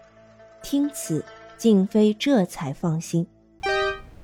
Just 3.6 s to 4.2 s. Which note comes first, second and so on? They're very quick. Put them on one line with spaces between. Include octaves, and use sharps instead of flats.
G5 G4 D#5